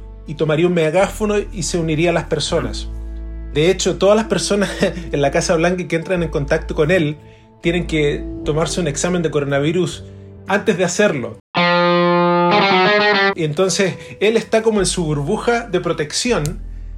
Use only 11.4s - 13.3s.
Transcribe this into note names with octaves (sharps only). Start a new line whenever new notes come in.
F3
G#3
G3
F#3
G#3
G#3
G3